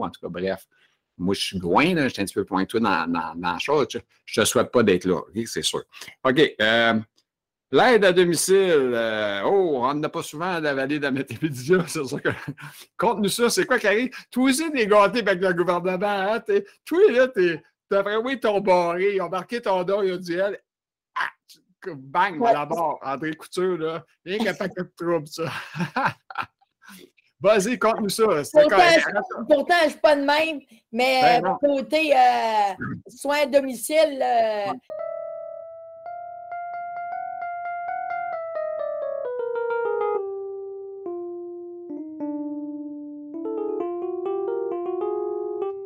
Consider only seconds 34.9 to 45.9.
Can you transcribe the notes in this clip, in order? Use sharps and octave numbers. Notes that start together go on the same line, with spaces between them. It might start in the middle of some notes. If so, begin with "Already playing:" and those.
Already playing: D5 D#5
E5
F5
F5
F5
F5
F#5
F5
F5
F#5
F5
E5
D#5
D5
C#5
B4
A#4
A#4
A#4
G#4
G#4
G4
F4
D4
D#4
D4
E4
A4
G#4
F#4
F4
F#4
G4
A#4
F4
F#4
G#4
G4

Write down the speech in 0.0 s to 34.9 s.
En tout cas, bref. Moi, je suis loin, là, je suis un petit peu loin que toi dans, dans, dans la chose. Je ne te souhaite pas d'être là? C'est sûr. OK. euh, L'aide à domicile. euh, oh, on n'a pas souvent à la vallée de la Métépidia, c'est ça que. Conte-nous ça, c'est quoi qui arrive? Toi aussi, t'es gâté avec le gouvernement, hein? T'es- Toi, là, t'es. Moi, ils t'ont barré, ils ont marqué ton don, ils ont dit, elle, ah, bang, Ouais. là-bas, André Couture, là. Rien qu'un paquet de troubles, ça. Vas-y, conte-nous ça. Pourtant, je, pourtant, je ne suis pas de même, mais Ben euh, côté euh, soins à domicile, euh,